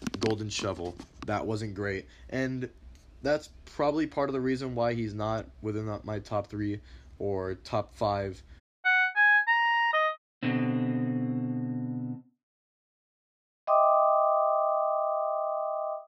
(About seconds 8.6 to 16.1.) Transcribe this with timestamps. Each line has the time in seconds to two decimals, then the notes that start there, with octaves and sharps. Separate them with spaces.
8.85 F#5
9.16 G#5
9.47 A#5
9.93 D#5
10.43 B2 D3 C4
13.67 D#5 E5 G5 C6 D6 D#6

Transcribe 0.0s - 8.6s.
Golden Shovel. That wasn't great. And that's probably part of the reason why he's not within my top three or top five.